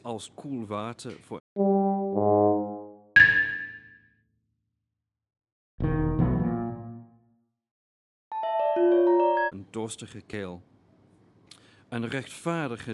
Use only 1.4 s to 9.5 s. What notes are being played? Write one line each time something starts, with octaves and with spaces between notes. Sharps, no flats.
G3
G#2
G#6 A6
E1 D#3
B1 E3 F#3 B3
A#2
A5
E5
D5
F4
C#5
A#5
D5
G#6